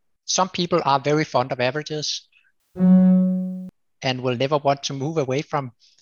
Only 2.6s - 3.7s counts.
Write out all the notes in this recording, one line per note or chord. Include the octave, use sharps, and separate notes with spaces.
F#3